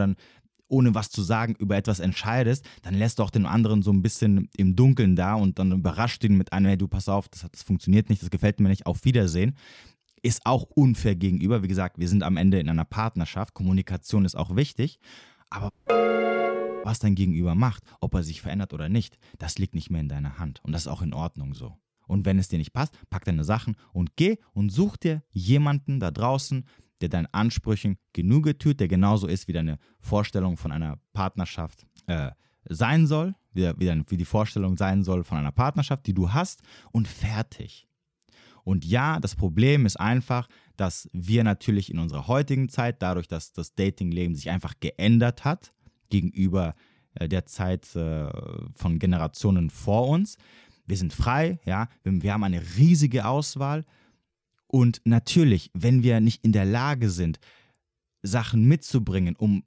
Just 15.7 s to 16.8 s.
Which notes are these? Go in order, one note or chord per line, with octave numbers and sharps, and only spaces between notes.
A3 F#4 A#4 C#5 F5